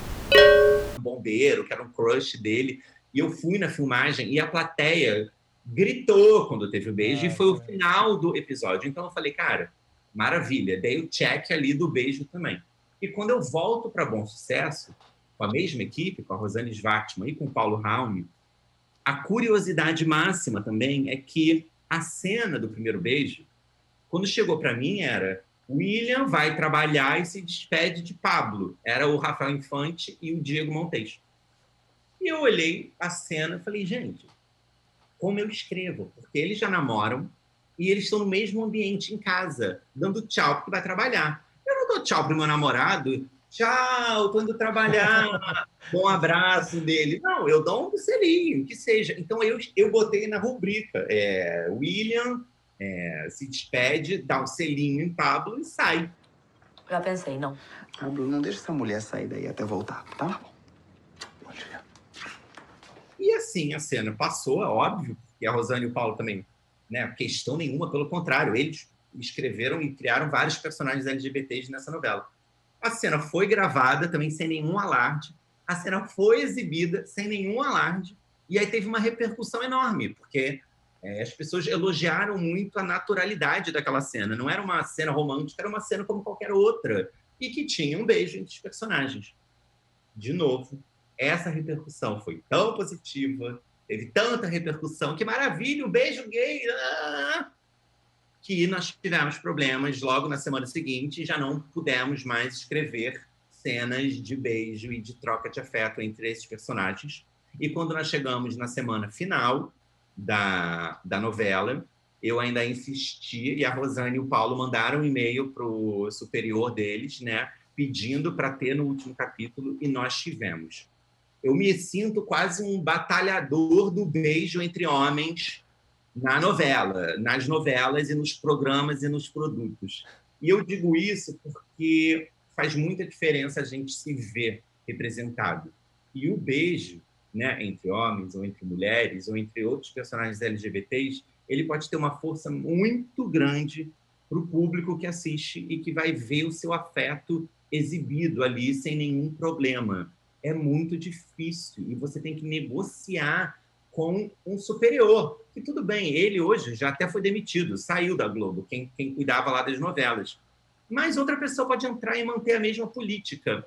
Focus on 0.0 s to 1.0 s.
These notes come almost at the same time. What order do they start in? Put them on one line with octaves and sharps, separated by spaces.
C#5 G#4 D5